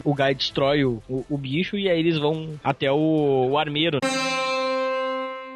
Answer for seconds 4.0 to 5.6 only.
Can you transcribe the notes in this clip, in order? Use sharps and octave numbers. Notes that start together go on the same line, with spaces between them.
C4